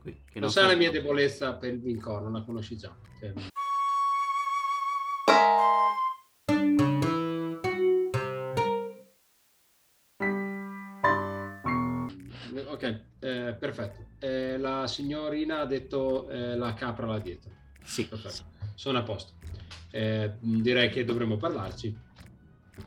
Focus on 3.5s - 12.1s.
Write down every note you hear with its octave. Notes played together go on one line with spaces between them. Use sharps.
C#6
G#3 A#4 E5
C6
D4
C#3
E3
F#4
C3
A#4
G3 B6
G2 D5 B5 C6 A6
E1 C#6 C7